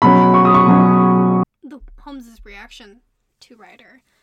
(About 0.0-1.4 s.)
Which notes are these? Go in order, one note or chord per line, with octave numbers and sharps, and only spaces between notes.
B2 F#3 C#4 B5
C#6
D#6
C#6
B2 F#3 C#4